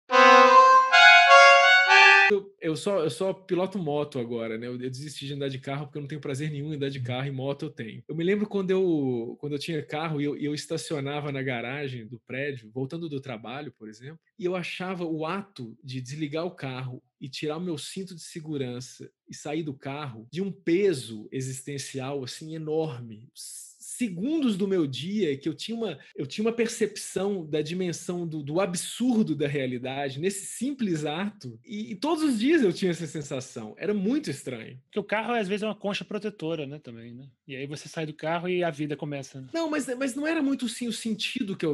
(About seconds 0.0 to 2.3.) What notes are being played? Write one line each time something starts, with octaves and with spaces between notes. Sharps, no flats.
B3 C4
C5
F5 F#5 G#5
C#5 F5
F#5
G4 G#5 A5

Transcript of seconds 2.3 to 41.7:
eu, eu só eu só piloto moto agora, né? Eu, eu, desisti de andar de carro porque eu não tenho prazer nenhum em andar de carro e moto eu tenho. Eu me lembro quando eu quando eu tinha carro e eu, eu estacionava na garagem do prédio, voltando do trabalho, por exemplo, e eu achava o ato de desligar o carro e tirar o meu cinto de segurança e sair do carro de um peso existencial assim enorme segundos do meu dia que eu tinha uma, eu tinha uma percepção da dimensão do, do absurdo da realidade nesse simples ato. E, e, todos os dias eu tinha essa sensação. Era muito estranho. Porque o carro, às vezes, é uma concha protetora, né? Também, né? E aí você sai do carro e a vida começa. Né? Não, mas, mas não era muito sim o sentido que eu